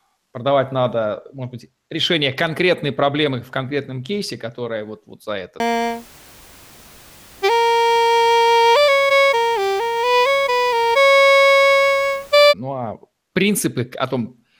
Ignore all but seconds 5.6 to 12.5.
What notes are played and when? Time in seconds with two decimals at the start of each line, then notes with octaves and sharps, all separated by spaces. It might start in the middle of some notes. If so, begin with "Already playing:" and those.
Already playing: A#3
7.43 G4
7.49 A#4
8.76 D5
8.88 C#5
9.10 C#5
9.33 A#4
9.57 G4
9.79 A#4
10.03 B4
10.26 C#5
10.48 B4
10.72 A#4
10.96 C#5
12.33 D5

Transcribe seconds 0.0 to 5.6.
Продавать надо, может быть, решение конкретной проблемы в конкретном кейсе, которая вот, вот за это.